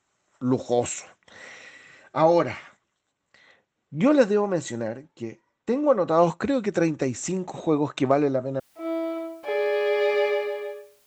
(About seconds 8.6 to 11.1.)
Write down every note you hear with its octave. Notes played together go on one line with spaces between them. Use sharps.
E4
G#4 D5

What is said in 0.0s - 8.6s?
lujoso. Ahora, yo les debo mencionar que tengo anotados creo que 35 juegos que vale la pena